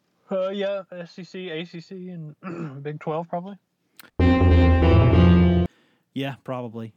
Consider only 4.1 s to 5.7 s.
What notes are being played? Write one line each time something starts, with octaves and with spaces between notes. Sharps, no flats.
F2 C4
F2
E2 C4
E2 E3
G#2
B2
F2 F3